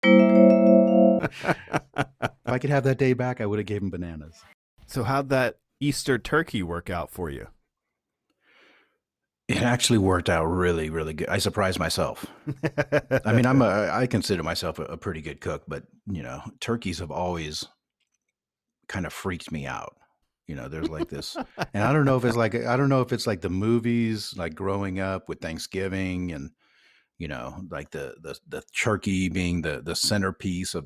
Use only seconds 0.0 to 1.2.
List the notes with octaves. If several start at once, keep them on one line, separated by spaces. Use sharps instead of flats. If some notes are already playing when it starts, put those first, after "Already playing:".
G3 A#3 E4 C5
E5
C5
C#5
E5
E5
F5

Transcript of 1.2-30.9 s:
if I could have that day back, I would have gave him bananas. So, how'd that Easter turkey work out for you? It actually worked out really, really good. I surprised myself. I mean, I'm a, I consider myself a, a pretty good cook, but you know, turkeys have always kind of freaked me out. You know, there's like this, and I don't know if it's like, I don't know if it's like the movies, like growing up with Thanksgiving and, you know, like the, the, the turkey being the, the centerpiece of